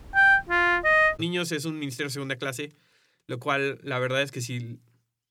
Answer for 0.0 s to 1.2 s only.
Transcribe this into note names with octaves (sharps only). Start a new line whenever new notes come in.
G5
F4
D#5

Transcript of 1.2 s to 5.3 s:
Niños es un ministerio de segunda clase, lo cual la verdad es que si,